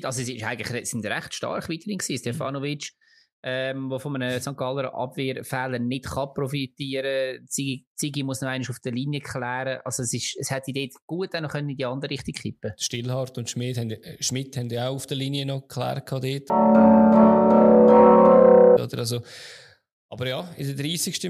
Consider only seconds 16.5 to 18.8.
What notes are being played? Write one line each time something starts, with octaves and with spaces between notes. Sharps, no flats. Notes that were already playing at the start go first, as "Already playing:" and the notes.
Already playing: D3 F#3 A3
F#2
D3 F#3 A3
B2
F#3 C4
B2